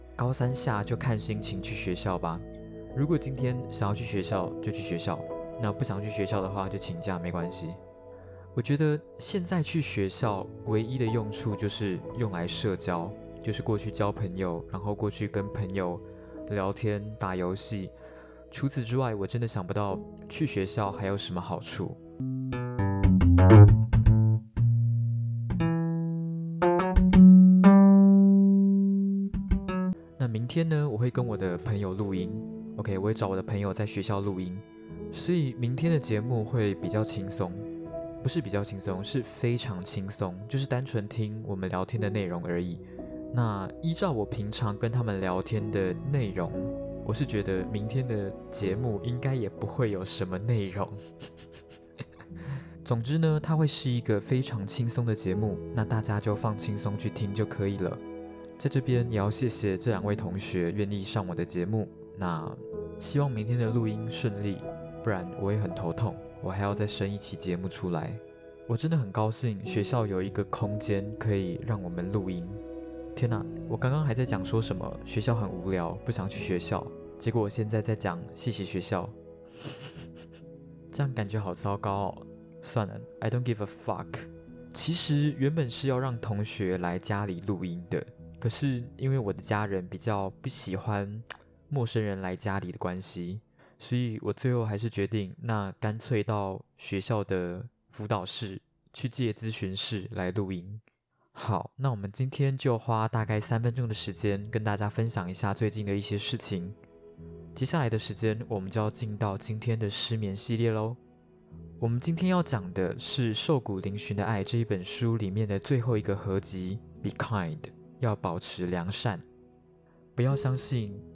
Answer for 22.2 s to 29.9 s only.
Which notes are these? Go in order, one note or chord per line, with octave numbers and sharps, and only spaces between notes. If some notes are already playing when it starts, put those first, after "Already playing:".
Already playing: C3
B2
G2
F#2
F2
F#2
A2
G#2
A2
A2
A2
A#2
F3
E3
F3
F#3
F#3
F#3
G3
G3
G3
F#3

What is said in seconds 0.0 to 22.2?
高三下就看心情去学校吧。如果今天想要去学校就去学校，那不想去学校的话就请假没关系。我觉得现在去学校唯一的用处就是用来社交。就是过去交朋友，然后过去跟朋友聊天、打游戏。除此之外，我真的想不到去学校还有什么好处。